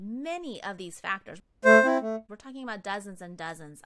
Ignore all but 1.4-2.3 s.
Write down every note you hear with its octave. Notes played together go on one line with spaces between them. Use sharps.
A3 C5
C4 E4
A3